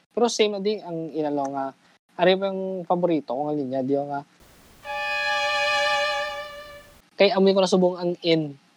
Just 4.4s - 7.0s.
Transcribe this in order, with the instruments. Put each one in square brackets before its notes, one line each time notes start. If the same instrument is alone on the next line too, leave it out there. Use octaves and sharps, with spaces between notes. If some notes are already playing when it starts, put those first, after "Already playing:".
[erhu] D5 [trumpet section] G#5